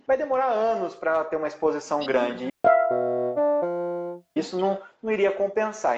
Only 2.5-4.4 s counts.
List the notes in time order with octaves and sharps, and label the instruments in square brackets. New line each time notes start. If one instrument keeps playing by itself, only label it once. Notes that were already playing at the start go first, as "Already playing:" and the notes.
[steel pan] E5 F5
[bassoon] B2
D4
F3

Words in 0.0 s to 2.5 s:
vai demorar anos para ela ter uma exposição grande.